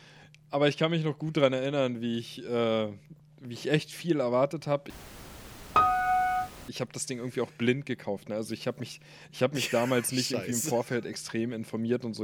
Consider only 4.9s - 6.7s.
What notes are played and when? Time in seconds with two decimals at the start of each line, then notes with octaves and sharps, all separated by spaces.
5.76 F#5 D#6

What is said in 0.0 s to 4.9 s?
Aber ich kann mich noch gut daran erinnern, wie ich, äh, wie ich echt viel erwartet habe.